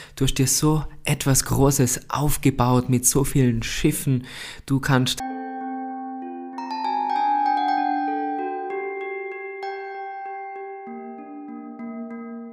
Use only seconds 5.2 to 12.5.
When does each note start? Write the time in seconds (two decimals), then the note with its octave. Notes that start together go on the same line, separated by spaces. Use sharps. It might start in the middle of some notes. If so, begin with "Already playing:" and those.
Already playing: C4 G5
5.30 A4
5.61 C4
5.91 C4
6.22 F4
6.53 C4
6.58 A#5
6.71 A5
6.84 F#4 G#5
7.10 G5
7.16 D4 G#5
7.46 D4 G5
7.57 F#5
7.68 G5
7.77 D4
8.08 A4
8.39 F#4
8.70 G4
9.01 G4
9.32 G4
9.63 G4 G5
9.95 G4
10.26 G4
10.56 G4
10.87 A#3
11.18 D4
11.48 A#3
11.79 A#3
12.11 A#3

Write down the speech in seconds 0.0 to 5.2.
du hast dir so etwas Großes aufgebaut mit so vielen Schiffen, du kannst